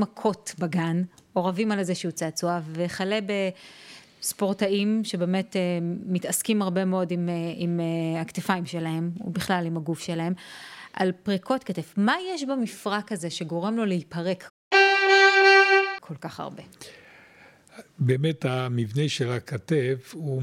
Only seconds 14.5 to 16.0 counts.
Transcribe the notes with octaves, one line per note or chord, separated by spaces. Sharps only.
G4
G4
G4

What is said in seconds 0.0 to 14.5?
מכות בגן, או רבים על איזשהו צעצוע, וכלה בספורטאים שבאמת אה, מתעסקים הרבה מאוד עם, עם הכתפיים שלהם, ובכלל עם הגוף שלהם, על פריקות כתף. מה יש במפרק הזה שגורם לו להיפרק